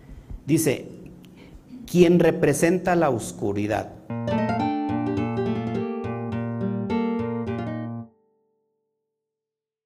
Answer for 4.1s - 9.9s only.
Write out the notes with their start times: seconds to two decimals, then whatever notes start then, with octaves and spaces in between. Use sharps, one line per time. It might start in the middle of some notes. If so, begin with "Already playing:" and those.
Already playing: A#2
4.27 A3 D5
4.38 D#5
4.49 F5
4.59 D4 G5
4.89 A#2
5.06 G4
5.17 A#2 A4
5.37 G4
5.46 A3
5.55 F4
5.67 F4
5.74 A#3 G4
6.04 A#2
6.32 A#2
6.61 G3
6.90 A#3 A4
7.19 A#2
7.47 A#2 G4
7.58 F4
7.67 D#4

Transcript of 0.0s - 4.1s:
Dice, quien representa la oscuridad.